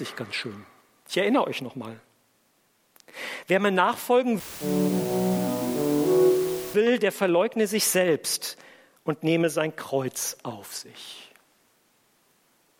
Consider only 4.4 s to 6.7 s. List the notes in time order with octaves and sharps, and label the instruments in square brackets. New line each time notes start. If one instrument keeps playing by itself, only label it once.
[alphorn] D3 [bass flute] F#3
[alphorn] B2 [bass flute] F#3
[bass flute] E3
F#3
D4
B3
E4
[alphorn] D3
[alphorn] E3 [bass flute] F#4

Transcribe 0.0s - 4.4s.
sich ganz schön. Ich erinnere euch nochmal. Wer mir nachfolgen